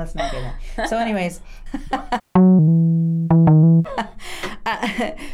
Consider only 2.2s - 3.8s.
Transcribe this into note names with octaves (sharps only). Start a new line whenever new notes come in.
F#3
D#3
E3
E3
D#3
E3